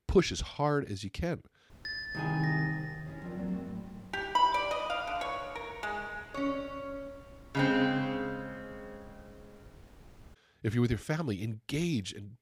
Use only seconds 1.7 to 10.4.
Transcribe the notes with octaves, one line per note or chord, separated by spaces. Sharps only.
A6
C2 D#3 G#4
A#6
C#4 E4 G#4 C#5
F3 C4 D4 F4 A#4 D5
F#3 A#3 C4 D5
A3 C4 D4 F#4 G#4
A2
G4
B5
D5
D#5
F5
D3
C#5
A#4
G#3
C#4 C#5
C#3 G#3 C4